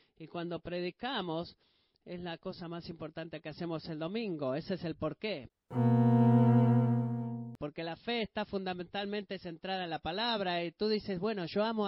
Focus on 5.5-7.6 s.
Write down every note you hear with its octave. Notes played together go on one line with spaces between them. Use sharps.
B2 A#3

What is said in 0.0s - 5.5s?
Y cuando predicamos, es la cosa más importante que hacemos el domingo. Ese es el porqué.